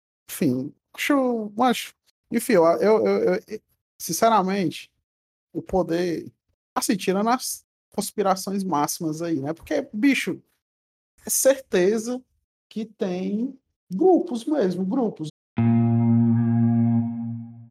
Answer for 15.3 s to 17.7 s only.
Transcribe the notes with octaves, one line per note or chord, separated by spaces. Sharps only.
A#2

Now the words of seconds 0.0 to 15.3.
Enfim, acho. acho enfim, eu, eu, eu- eu- sinceramente, o poder. Assim, tirando as conspirações máximas aí, né? Porque, bicho, é certeza que tem grupos mesmo, grupos.